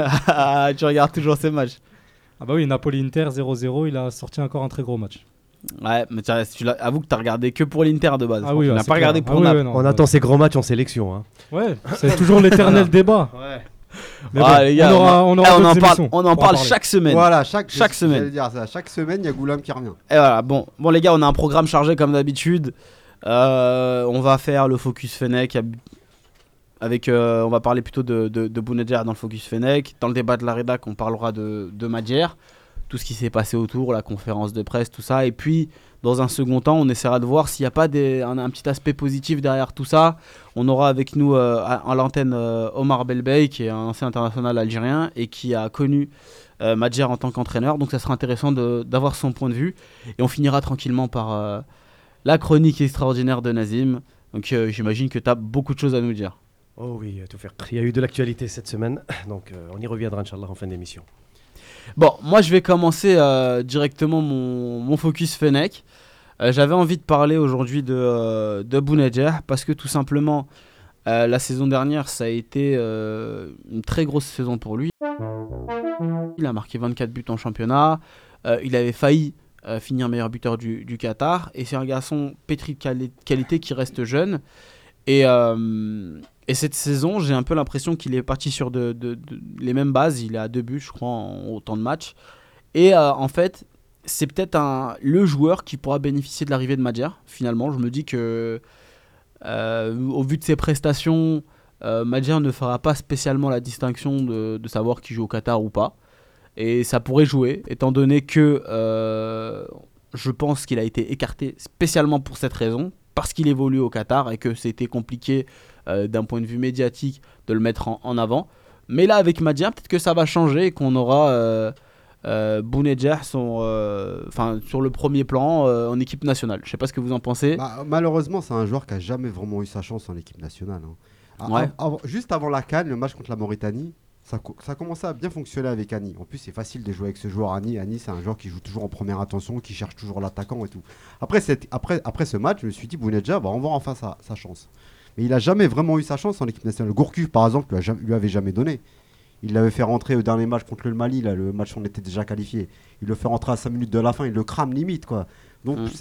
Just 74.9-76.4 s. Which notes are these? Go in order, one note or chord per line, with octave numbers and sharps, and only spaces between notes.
D4
A2
B1
A#3
E4
E3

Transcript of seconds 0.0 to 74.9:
Ah, tu regardes toujours ces matchs. Ah bah oui, Napoli-Inter 0-0, il a sorti encore un très gros match. Ouais, mais tu, avoue que t'as regardé que pour l'Inter de base. Ah oui, tu ouais, n'as c'est pas clair. regardé Ah pour oui, ouais, non, On ouais. attend ces grands matchs en sélection. Hein. Ouais, c'est toujours l'éternel débat. Ouais. Mais Ah, bon, les gars, on aura, on aura Eh, on d'autres en parle, émissions on en pour en parle parler. chaque semaine. Voilà, chaque, Chaque semaine. j'allais dire ça. Chaque semaine, il y a Goulam qui revient. Et voilà, bon, bon les gars, on a un programme chargé comme d'habitude. Euh, on va faire le focus Fennec avec, euh, on va parler plutôt de, de, de Bounedjah dans le focus Fennec. Dans le débat de la rédac, on parlera de, de Madjer, tout ce qui s'est passé autour, la conférence de presse, tout ça. Et puis, dans un second temps, on essaiera de voir s'il n'y a pas un, petit aspect positif derrière tout ça. On aura avec nous euh, l'antenne euh, Omar Belbey, qui est un ancien international algérien et qui a connu euh, Madjer en tant qu'entraîneur. Donc ça sera intéressant d'avoir son point de vue. Et on finira tranquillement par euh, la chronique extraordinaire de Nazim. Donc euh, j'imagine que tu as beaucoup de choses à nous dire. Oh oui, tout faire. Il y a eu de l'actualité cette semaine, donc on y reviendra, Inch'Allah, en fin d'émission. Bon, moi je vais commencer euh, directement mon, mon focus Fennec. Euh, J'avais envie de parler aujourd'hui de, euh, de Bounedjah parce que tout simplement, euh, la saison dernière, ça a été une très grosse saison pour lui.